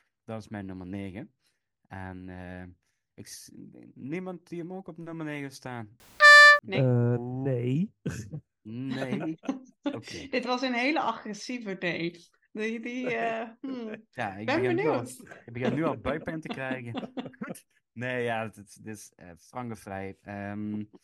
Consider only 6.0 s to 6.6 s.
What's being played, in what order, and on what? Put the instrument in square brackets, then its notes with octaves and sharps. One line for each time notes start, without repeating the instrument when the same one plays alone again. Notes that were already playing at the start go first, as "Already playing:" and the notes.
[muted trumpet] D5